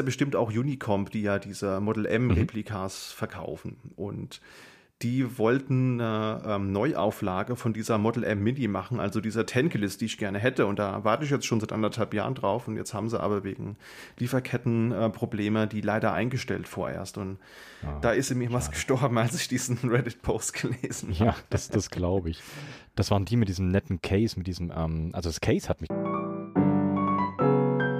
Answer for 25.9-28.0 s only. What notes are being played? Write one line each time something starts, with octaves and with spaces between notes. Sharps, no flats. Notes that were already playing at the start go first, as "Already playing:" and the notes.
Already playing: A2 E3 G3
C#6
D6
G2 D3 F#3
C#6
C#6
B5
C#3 F#3 B3 E6
G6